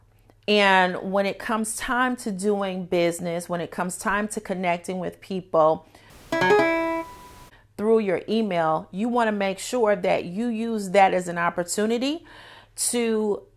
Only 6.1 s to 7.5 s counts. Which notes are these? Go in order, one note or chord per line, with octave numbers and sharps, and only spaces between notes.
E4
F#3
G#4
E4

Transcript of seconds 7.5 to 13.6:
through your email, you want to make sure that you use that as an opportunity to